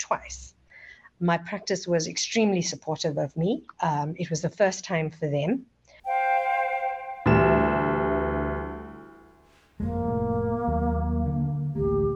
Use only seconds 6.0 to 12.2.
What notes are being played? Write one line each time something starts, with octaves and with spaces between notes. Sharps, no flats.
C5 F5 G5
D2 E3 G3 E7
G1 F2 G#3 A#3
F1 A2
D#2 F#3
D3
A1 D2 A#3 G4